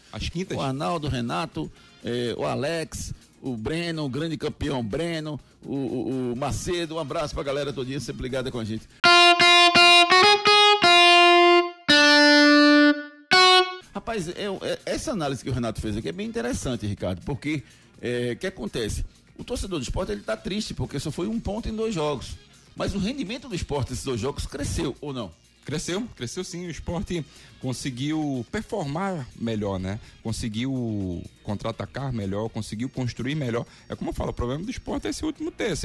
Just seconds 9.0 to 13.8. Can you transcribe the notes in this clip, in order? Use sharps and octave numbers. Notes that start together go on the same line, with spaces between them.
F4
F4
F4
F#4
G#4
G#4
F4
D4
F#4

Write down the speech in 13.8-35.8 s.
Rapaz, é, é, essa análise que o Renato fez aqui é bem interessante, Ricardo, porque o é, que acontece? O torcedor do esporte ele tá triste, porque só foi um ponto em dois jogos. Mas o rendimento do esporte nesses dois jogos cresceu, ou não? Cresceu, cresceu sim. O esporte conseguiu performar melhor, né? Conseguiu contra-atacar melhor, conseguiu construir melhor. É como eu falo, o problema do esporte é esse último terço.